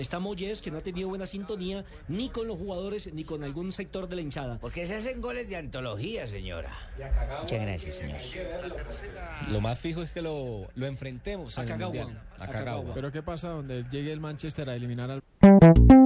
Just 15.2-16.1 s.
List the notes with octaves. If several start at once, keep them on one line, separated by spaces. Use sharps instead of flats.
G3
E3
A#1
C4